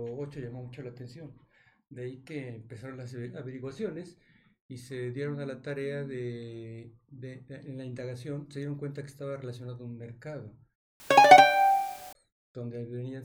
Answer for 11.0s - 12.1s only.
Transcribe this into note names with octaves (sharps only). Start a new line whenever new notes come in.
C#5
G#5
D5
F#5
G5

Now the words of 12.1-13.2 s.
donde venían